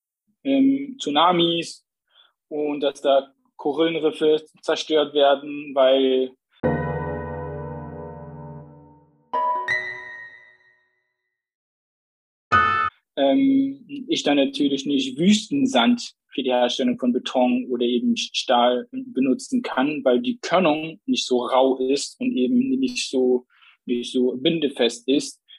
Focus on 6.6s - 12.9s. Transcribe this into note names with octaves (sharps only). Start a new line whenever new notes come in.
E2 D3 A#3 G#4 B4 A#6
C#5 D#5 B5
F#4
A#6 B6
A4 D#6 F#6